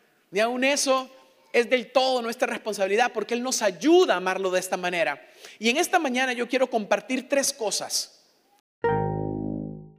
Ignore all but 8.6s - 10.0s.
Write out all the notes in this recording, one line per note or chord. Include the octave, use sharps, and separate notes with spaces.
G#1 A#4 G5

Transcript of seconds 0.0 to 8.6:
ni aún eso es del todo nuestra responsabilidad porque Él nos ayuda a amarlo de esta manera. Y en esta mañana yo quiero compartir tres cosas,